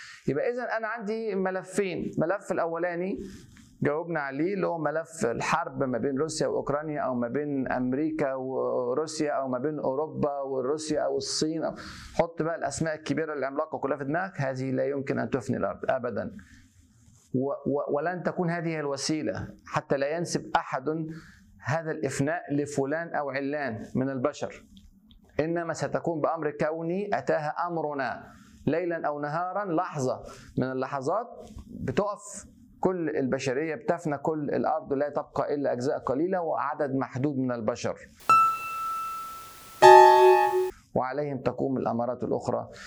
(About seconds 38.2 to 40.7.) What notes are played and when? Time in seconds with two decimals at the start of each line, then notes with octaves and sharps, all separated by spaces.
38.29 E6
39.82 F#4 D#5 G#5 A5